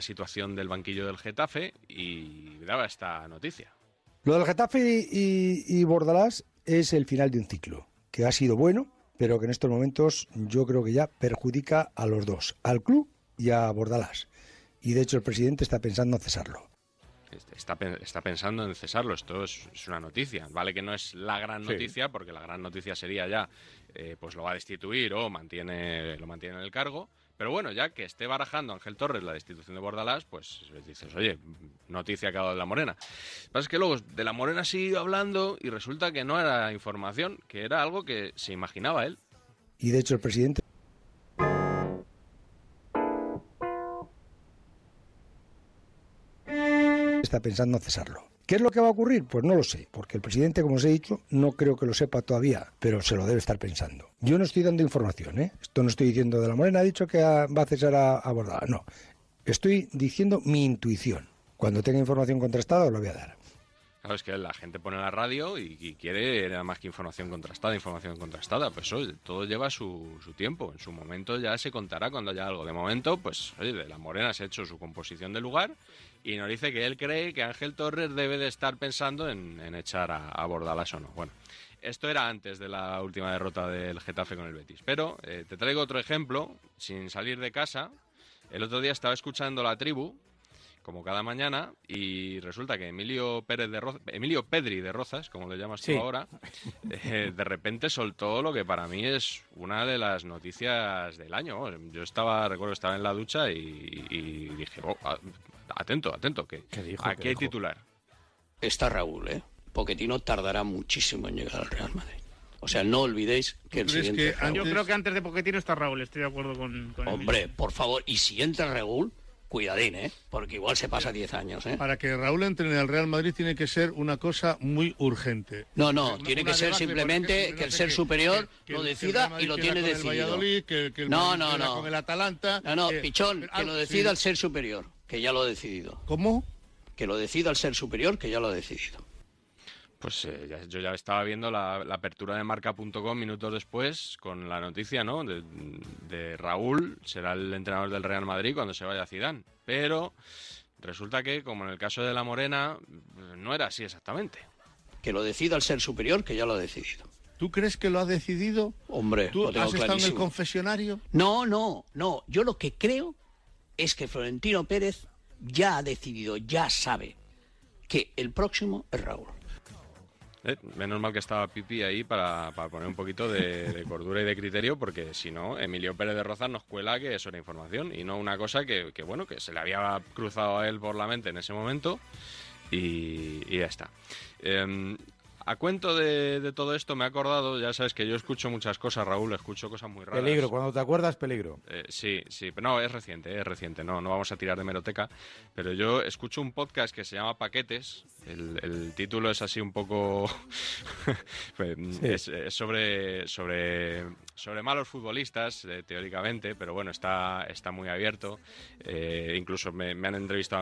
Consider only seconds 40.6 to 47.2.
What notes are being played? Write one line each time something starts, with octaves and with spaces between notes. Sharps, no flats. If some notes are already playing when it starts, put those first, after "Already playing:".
G1 F#2 F#4 G#4 A4 D#5
A#3 D4 E4 G#4 A4 B4
F4 B4
D4